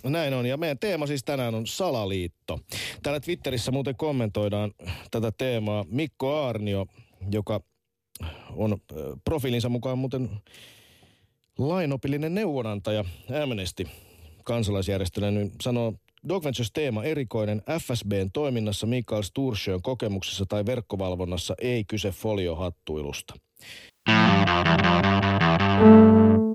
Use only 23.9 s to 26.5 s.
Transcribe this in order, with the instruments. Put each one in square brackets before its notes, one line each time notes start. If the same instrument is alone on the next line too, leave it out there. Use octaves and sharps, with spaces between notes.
[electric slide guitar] A2 [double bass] F3
[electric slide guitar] G2
F2
[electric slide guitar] E2 [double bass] G3
[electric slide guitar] G2
F2
G2
G2
E2
G2
[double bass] A3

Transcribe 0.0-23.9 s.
Näin on ja meidän teema siis tänään on salaliitto. Täällä Twitterissä muuten kommentoidaan tätä teemaa Mikko Aarnio, joka on profiilinsa mukaan muuten lainopillinen neuvonantaja Amnesty kansalaisjärjestölle, niin sanoo Dog Ventures teema erikoinen. FSBn toiminnassa Mikael Stursjön kokemuksessa tai verkkovalvonnassa ei kyse foliohattuilusta.